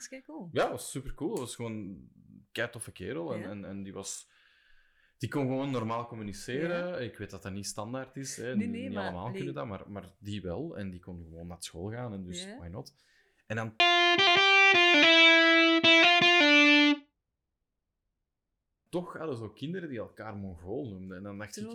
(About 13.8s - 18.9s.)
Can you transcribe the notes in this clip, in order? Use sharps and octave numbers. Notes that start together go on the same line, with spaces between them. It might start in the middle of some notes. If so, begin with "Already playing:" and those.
Already playing: F4
G4
F4
G4
F4
D4
E4
E4
F4
F4
D4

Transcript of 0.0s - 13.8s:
is kei cool. Ja, dat was super cool. Dat was gewoon een toffe kerel. En, Ja. en, en die was... Die kon gewoon normaal communiceren. Ik weet dat dat niet standaard is. Hè. Nee, nee, niet maar- allemaal allee. kunnen dat, maar, maar die wel. En die kon gewoon naar school gaan. En dus, Ja. why not? En dan